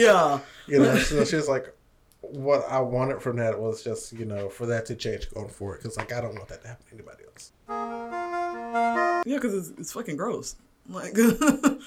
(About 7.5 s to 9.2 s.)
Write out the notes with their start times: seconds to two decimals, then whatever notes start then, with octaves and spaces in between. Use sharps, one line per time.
7.68 A#3 G#4
7.90 A#4
8.11 F4 F5
8.32 F5
8.53 A#3
8.74 F5
8.95 F4 D#5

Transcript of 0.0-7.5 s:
Yeah, You know, so she's like, what I wanted from that was just, you know, for that to change going forward. Because, like, I don't want that to happen to anybody else.